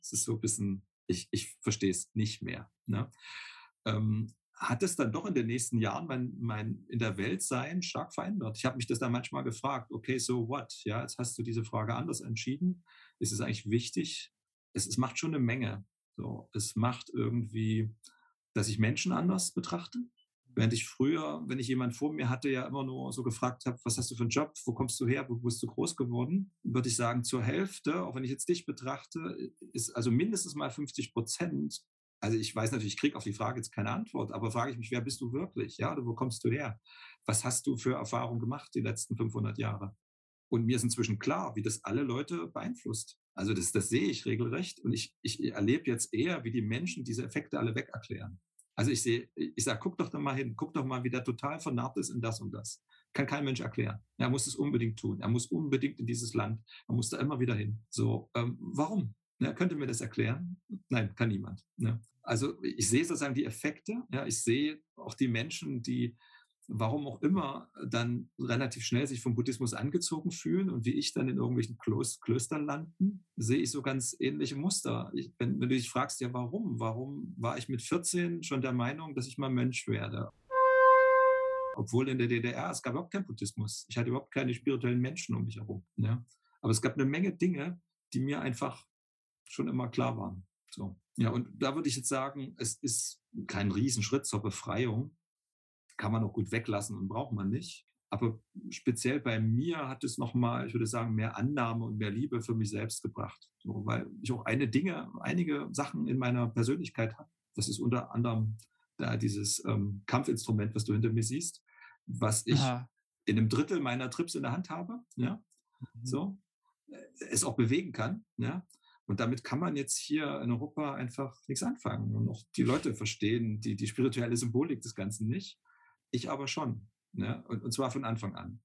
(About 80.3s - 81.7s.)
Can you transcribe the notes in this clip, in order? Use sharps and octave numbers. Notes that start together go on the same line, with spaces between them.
C5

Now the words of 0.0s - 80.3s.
Es ist so ein bisschen, ich, ich verstehe es nicht mehr. Ne? Ähm, hat es dann doch in den nächsten Jahren mein, mein in der Welt sein stark verändert. Ich habe mich das dann manchmal gefragt, okay, so what? Ja, jetzt hast du diese Frage anders entschieden. Ist es eigentlich wichtig? Es, es macht schon eine Menge. So, es macht irgendwie, dass ich Menschen anders betrachte. Während ich früher, wenn ich jemand vor mir hatte, ja immer nur so gefragt habe, was hast du für einen Job, wo kommst du her, wo bist du groß geworden, würde ich sagen, zur Hälfte, auch wenn ich jetzt dich betrachte, ist also mindestens mal 50 Prozent also ich weiß natürlich, ich kriege auf die Frage jetzt keine Antwort, aber frage ich mich, wer bist du wirklich? Ja, oder wo kommst du her? Was hast du für Erfahrungen gemacht die letzten 500 Jahre? Und mir ist inzwischen klar, wie das alle Leute beeinflusst. Also das, das sehe ich regelrecht und ich, ich erlebe jetzt eher, wie die Menschen diese Effekte alle weg erklären. Also ich sehe, ich sage, guck doch da mal hin, guck doch mal, wie der total vernarbt ist in das und das. Kann kein Mensch erklären. Er muss es unbedingt tun. Er muss unbedingt in dieses Land. Er muss da immer wieder hin. So, ähm, warum? Ne, könnte mir das erklären? Nein, kann niemand. Ne? Also ich sehe sozusagen die Effekte. Ja, ich sehe auch die Menschen, die warum auch immer dann relativ schnell sich vom Buddhismus angezogen fühlen und wie ich dann in irgendwelchen Klöstern landen, sehe ich so ganz ähnliche Muster. Ich, wenn, wenn, du dich fragst, ja warum? Warum war ich mit 14 schon der Meinung, dass ich mal Mönch werde?